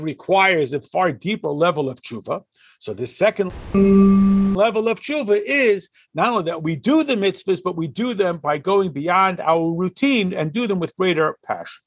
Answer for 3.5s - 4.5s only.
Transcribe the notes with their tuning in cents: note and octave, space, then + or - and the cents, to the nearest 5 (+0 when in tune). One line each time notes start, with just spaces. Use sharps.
G3 +0